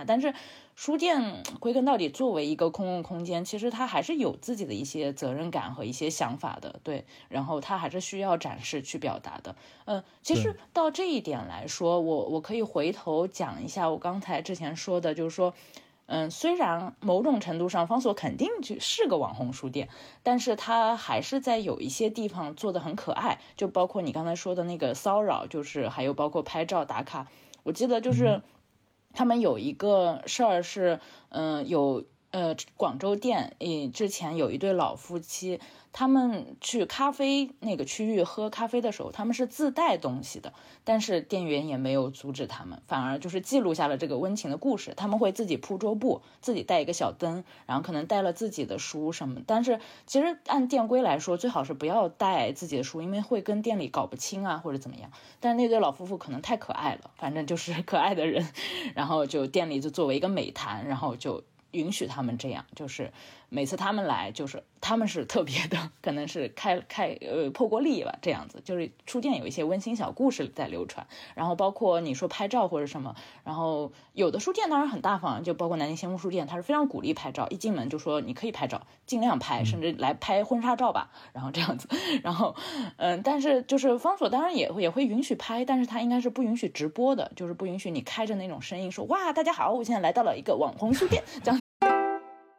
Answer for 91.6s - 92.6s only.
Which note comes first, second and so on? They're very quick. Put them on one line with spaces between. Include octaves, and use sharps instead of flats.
G4 C5 E4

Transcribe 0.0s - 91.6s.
但是书店归根到底作为一个公共空间，其实它还是有自己的一些责任感和一些想法的。对，然后它还是需要展示去表达的。嗯，其实到这一点来说，我我可以回头讲一下我刚才之前说的，就是说。嗯，虽然某种程度上方所肯定就是个网红书店，但是它还是在有一些地方做的很可爱，就包括你刚才说的那个骚扰，就是还有包括拍照打卡。我记得就是他们有一个事儿是，嗯，有。呃，广州店，诶，之前有一对老夫妻，他们去咖啡那个区域喝咖啡的时候，他们是自带东西的，但是店员也没有阻止他们，反而就是记录下了这个温情的故事。他们会自己铺桌布，自己带一个小灯，然后可能带了自己的书什么。但是其实按店规来说，最好是不要带自己的书，因为会跟店里搞不清啊，或者怎么样。但是那对老夫妇可能太可爱了，反正就是可爱的人，然后就店里就作为一个美谈，然后就。允许他们这样，就是每次他们来，就是他们是特别的，可能是开开呃破过例吧，这样子，就是书店有一些温馨小故事在流传，然后包括你说拍照或者什么，然后有的书店当然很大方，就包括南京先锋书店，它是非常鼓励拍照，一进门就说你可以拍照，尽量拍，甚至来拍婚纱照吧，然后这样子，然后嗯，但是就是方所当然也也会允许拍，但是他应该是不允许直播的，就是不允许你开着那种声音说哇大家好，我现在来到了一个网红书店这样。